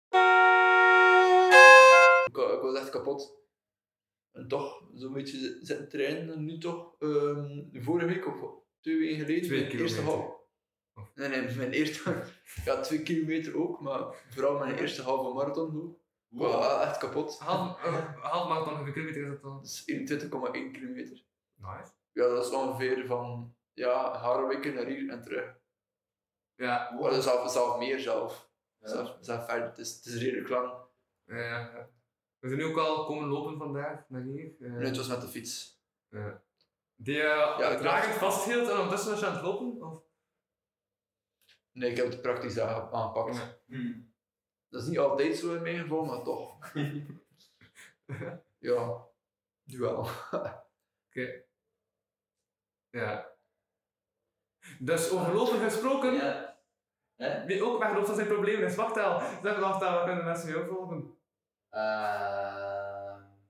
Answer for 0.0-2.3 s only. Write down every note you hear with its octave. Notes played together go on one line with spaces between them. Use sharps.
F#4 A#4
C5 G#5
F5